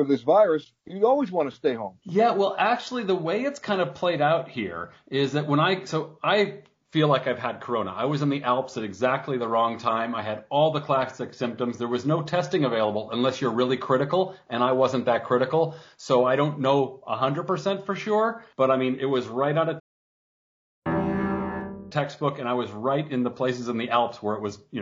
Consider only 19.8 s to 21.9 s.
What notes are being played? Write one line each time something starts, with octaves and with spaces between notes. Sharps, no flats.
F#1 E2 G3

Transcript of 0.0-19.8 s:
this virus, you always want to stay home. Yeah, well, actually, the way it's kind of played out here is that when I, so I feel like I've had corona. I was in the Alps at exactly the wrong time. I had all the classic symptoms. There was no testing available unless you're really critical, and I wasn't that critical. So I don't know 100% for sure, but I mean, it was right out of